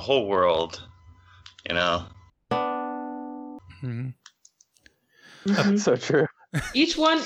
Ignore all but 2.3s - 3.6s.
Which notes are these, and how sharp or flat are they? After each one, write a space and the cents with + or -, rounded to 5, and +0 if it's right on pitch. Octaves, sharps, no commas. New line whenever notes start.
B3 +15 D4 +0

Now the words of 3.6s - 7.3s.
Mhm. Mhm. So true. each one,